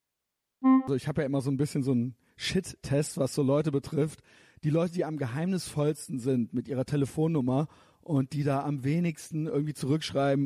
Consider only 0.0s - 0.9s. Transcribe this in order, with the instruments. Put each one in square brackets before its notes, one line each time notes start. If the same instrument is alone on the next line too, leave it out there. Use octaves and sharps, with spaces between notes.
[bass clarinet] C4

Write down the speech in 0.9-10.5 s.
so, ich habe ja immer so ein bisschen so einen Shit-Test, was so Leute betrifft. Die Leute, die am geheimnisvollsten sind mit ihrer Telefonnummer und die da am wenigsten irgendwie zurückschreiben